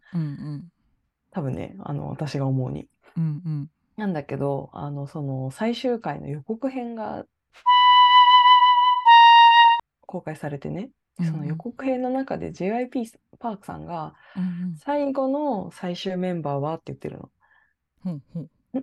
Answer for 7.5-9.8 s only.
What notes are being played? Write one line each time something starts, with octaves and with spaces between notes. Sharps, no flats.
B5
A#5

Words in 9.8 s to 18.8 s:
公開されてね、うんその予告編の中で JYP パークさんが、うん最後の最終メンバーはって言ってるの。ほんほん？